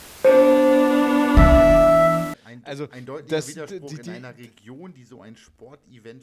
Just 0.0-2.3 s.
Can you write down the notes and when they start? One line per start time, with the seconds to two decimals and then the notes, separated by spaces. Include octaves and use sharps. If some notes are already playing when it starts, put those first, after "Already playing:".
0.25 B3 D4 C5
1.37 E3 E5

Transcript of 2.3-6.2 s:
Ein, also ein deutlicher das, Widerspruch die, die, in einer Region, die so ein Sportevent